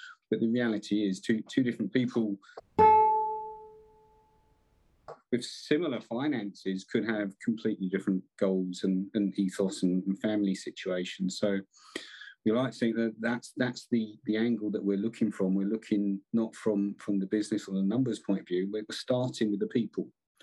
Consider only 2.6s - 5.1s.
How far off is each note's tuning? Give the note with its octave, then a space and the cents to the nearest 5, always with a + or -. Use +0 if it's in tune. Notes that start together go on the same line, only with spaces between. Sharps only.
A4 -25